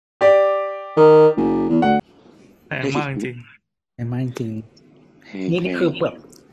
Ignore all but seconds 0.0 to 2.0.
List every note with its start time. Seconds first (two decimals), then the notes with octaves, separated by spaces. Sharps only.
0.21 G4 D5
0.97 D#3
1.37 F#1
1.69 E2
1.82 D2 F#5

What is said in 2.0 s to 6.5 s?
แพงมากจริงแพงมากจริงนี่นี่คือแบบ